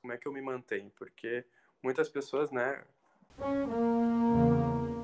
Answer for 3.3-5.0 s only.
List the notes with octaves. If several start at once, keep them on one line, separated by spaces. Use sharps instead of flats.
C#4
A#3
E2 C#3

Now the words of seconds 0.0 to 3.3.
Como é que eu me mantenho? Porque muitas pessoas, né,